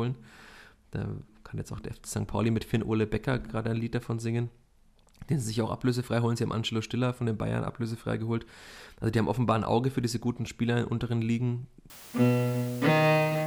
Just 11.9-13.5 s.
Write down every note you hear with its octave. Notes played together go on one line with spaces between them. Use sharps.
B2
D#3